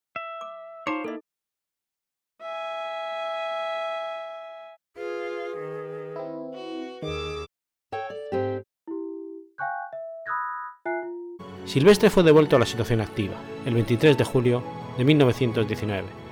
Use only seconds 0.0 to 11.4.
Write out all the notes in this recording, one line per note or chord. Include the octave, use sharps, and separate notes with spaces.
E5
D6
D#4 F4 C5 C#5 A#5 D6
A#3 E4 A4 D#5
E5 G#5
F4 G#4 B4
D#3
C4 E4
F#4
D#2 D#3 G#4 D6 E6
A4 C#5 G5
D5
G#2 C4 G4
E4 G4
F5 G5 G#5 C#6 F#6 G6
E5
B5 D#6 E6 F#6 G#6 A#6
F4 E5 G#5 F#6 C7
F4